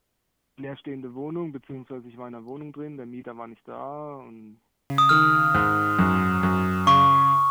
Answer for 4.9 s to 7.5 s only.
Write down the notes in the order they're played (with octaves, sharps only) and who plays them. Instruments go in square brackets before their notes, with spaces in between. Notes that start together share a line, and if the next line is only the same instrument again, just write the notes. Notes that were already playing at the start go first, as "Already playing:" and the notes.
Already playing: [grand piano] C#3
[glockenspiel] D#6
[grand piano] D#3 [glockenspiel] F6
[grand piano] G#2
F#2
F#2
[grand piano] C#3 [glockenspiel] C#6